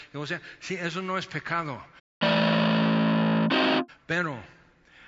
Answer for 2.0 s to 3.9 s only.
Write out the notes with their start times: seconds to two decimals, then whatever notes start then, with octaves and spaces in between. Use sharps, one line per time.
2.22 E3 A3 D5
3.51 C4 D#4 F4 F#4 D#5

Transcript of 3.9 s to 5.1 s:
pero